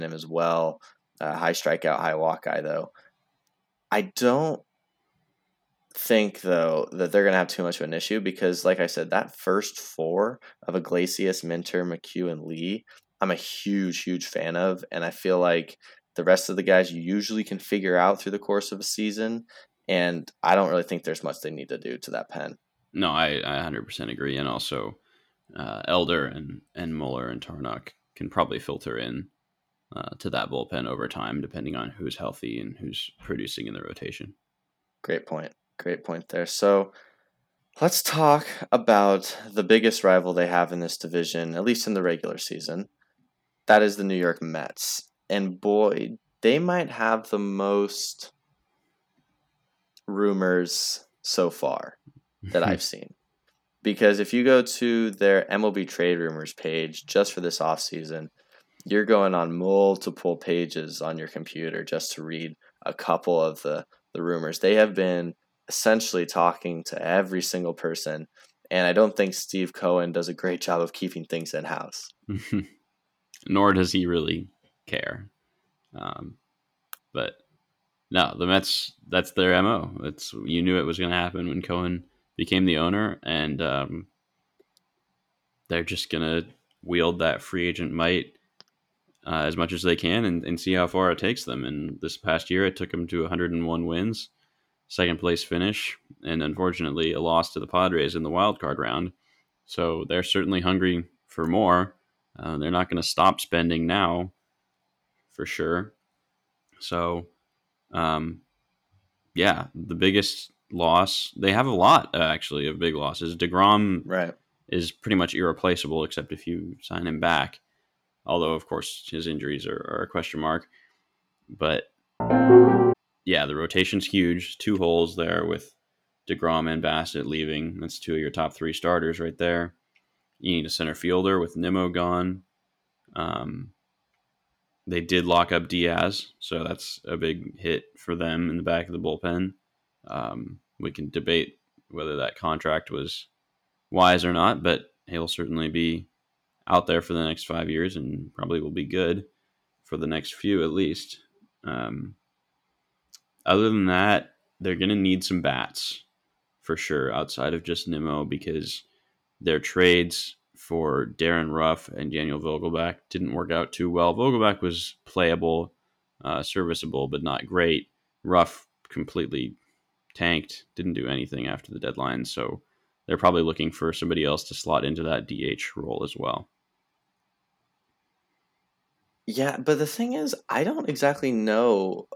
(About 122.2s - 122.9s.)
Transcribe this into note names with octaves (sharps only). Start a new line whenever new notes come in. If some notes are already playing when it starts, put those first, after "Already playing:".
Already playing: A#1
C4 F4
A#2 F#4
G3 G4